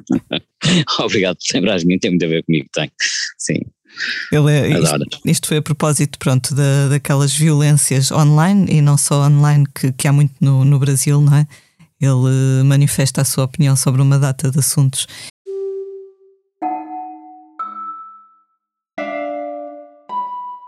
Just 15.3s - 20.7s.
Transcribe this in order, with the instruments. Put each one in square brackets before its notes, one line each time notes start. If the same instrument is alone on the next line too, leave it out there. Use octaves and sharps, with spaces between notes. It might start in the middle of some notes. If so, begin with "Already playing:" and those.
[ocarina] G4
[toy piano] D#4 F#5 A5
E6
[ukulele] D4 E5 F5
B5